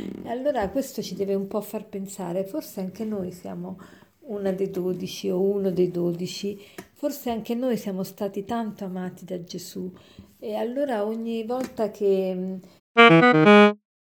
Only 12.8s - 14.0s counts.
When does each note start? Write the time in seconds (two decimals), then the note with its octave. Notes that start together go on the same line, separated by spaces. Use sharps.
12.97 A#3
13.09 E3
13.21 B3
13.33 D#3
13.45 G#3